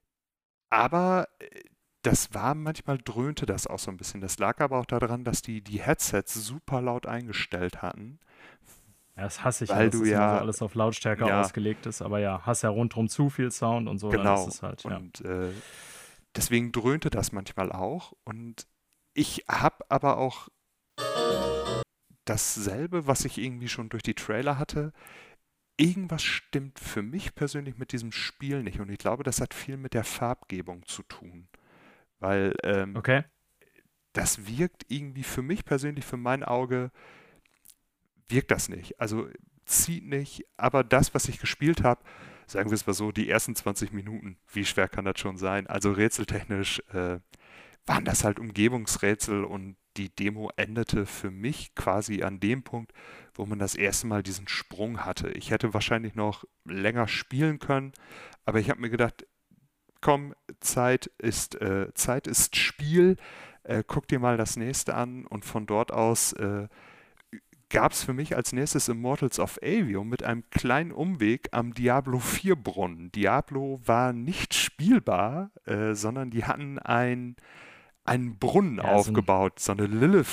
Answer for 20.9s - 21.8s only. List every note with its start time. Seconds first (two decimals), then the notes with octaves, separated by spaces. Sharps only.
20.98 D4 G#4 A4 C#5 D#5
21.15 A#3 B3 D#4 F4 G#4
21.29 C2 F#3 D#5 G5
21.42 A#4
21.65 B1 A3 E4 G4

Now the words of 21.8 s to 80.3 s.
dasselbe, was ich irgendwie schon durch die Trailer hatte. irgendwas stimmt für mich persönlich mit diesem Spiel nicht. Und ich glaube, das hat viel mit der Farbgebung zu tun. Weil ähm, okay. das wirkt irgendwie für mich persönlich, für mein Auge, wirkt das nicht. Also zieht nicht, aber das, was ich gespielt habe, sagen wir es mal so, die ersten 20 Minuten, wie schwer kann das schon sein? Also rätseltechnisch äh, waren das halt Umgebungsrätsel und die Demo endete für mich quasi an dem Punkt, wo man das erste Mal diesen Sprung hatte. Ich hätte wahrscheinlich noch länger spielen können, aber ich habe mir gedacht, komm, Zeit ist äh, Zeit ist Spiel. Äh, guck dir mal das nächste an und von dort aus äh, gab es für mich als nächstes Immortals of Avium mit einem kleinen Umweg am Diablo 4 Brunnen. Diablo war nicht spielbar, äh, sondern die hatten ein, einen Brunnen ja, aufgebaut, so, eine Lilith.